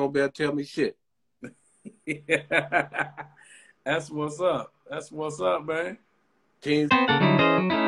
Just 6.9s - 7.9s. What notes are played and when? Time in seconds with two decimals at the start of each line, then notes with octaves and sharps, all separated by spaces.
6.91 B3 C4 C5
7.08 C#3 A#3 A4 F#5
7.20 D3 F#3 G3 D#4 E4
7.39 E3 C#4 G#4 C5 D#5
7.58 F#3
7.70 A3 C#4 D#4 E4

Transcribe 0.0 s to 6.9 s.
gonna be able to tell me shit. That's what's up. That's what's up, man. Team